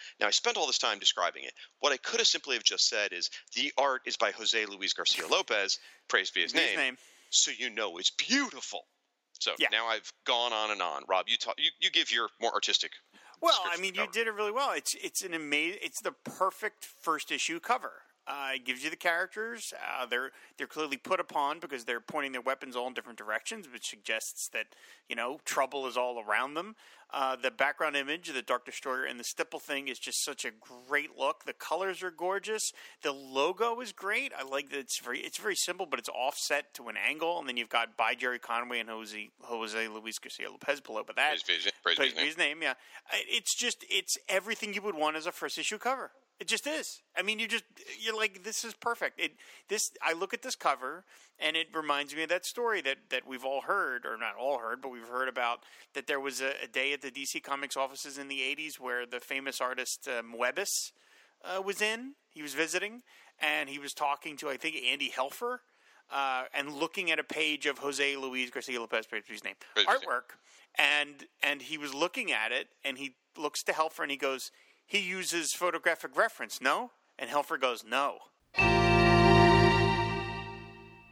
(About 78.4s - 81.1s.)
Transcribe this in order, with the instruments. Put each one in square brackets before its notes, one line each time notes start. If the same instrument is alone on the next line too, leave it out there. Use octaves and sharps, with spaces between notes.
[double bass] A1 [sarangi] F4 [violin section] G4 A#5 [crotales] E7